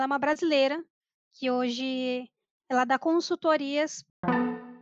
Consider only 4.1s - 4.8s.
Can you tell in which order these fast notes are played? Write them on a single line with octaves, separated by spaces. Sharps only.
F3 B3 A4